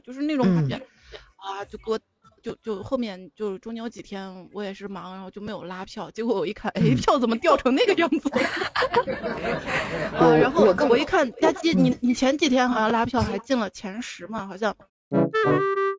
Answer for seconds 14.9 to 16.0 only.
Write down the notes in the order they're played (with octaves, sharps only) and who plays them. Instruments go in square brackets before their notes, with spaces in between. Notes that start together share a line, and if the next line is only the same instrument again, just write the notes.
[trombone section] C#3 E3 [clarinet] G3
[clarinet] A4
[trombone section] B2 D3 [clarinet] G4
[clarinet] F#4
G4
G4